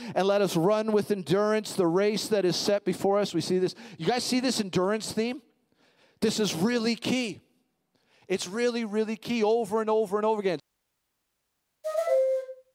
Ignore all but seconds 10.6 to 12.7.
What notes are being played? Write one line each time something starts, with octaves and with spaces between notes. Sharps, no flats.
D#5
E5
C5